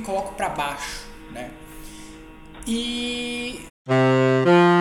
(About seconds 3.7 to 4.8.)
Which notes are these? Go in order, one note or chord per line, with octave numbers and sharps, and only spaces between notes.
C3
F3